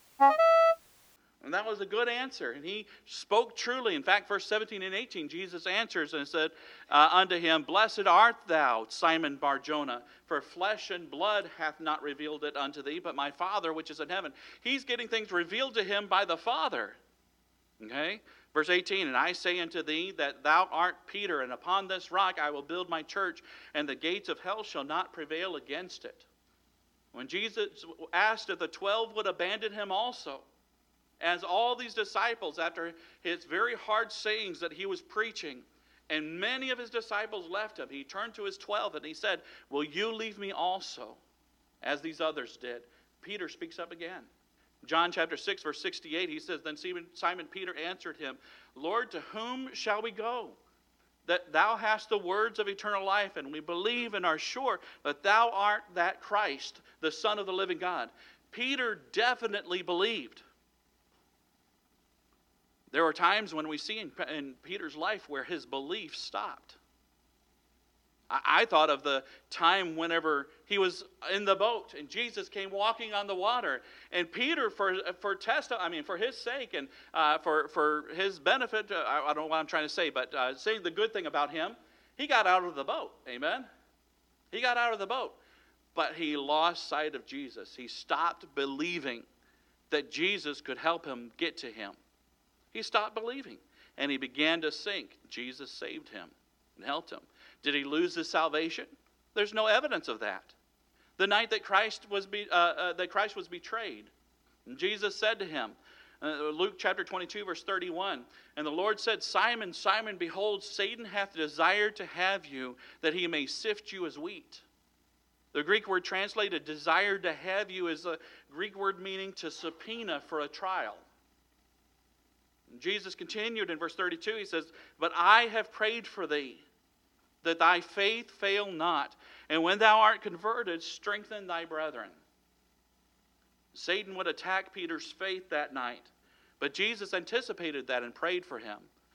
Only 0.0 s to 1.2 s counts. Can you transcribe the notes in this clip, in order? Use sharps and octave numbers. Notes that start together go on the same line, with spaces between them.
C#4
D#5
E5